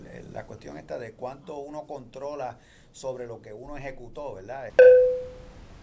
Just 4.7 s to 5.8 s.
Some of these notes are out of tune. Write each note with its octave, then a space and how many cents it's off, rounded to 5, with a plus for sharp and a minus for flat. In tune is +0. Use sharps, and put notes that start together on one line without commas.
B4 +35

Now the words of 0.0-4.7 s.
la cuestión esta de cuánto uno controla sobre lo que uno ejecutó, ¿verdad?